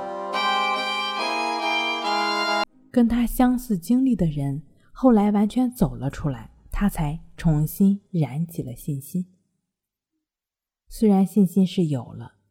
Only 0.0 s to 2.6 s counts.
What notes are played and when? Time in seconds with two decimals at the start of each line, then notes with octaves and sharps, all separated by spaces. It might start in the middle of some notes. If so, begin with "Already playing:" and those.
Already playing: G3 C4 F4
0.32 G#3 C4 G4 C5 G5
0.75 G#3 C4 G4 C5 G5
1.18 A#3 E4 G#4 G#5
1.61 A#3 E4 G#4 G5
2.03 G#3 E4 G#4 F5
2.46 G#3 E4 G#4